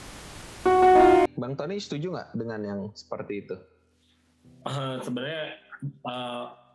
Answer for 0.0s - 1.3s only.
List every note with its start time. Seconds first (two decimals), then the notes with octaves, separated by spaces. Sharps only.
0.66 F#4
0.82 F#4
0.95 D#4
1.00 F4